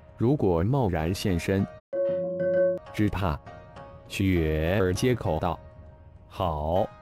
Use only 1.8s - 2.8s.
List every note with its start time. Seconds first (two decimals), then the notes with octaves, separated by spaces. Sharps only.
1.93 F4 C#5
2.09 F3
2.24 F4
2.39 F3 C#5
2.54 F4 C#5